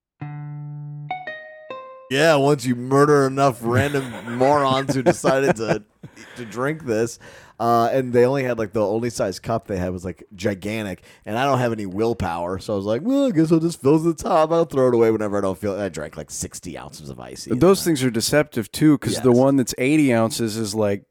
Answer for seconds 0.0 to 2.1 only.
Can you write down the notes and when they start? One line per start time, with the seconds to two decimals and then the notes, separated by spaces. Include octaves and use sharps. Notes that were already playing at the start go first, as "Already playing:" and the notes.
0.21 D3
1.11 F#5
1.27 D#5
1.70 C5